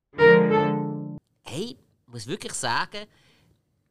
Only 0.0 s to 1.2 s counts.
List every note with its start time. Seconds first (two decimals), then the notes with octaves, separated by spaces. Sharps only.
0.18 D3 F3 G#3 A#4
0.50 A4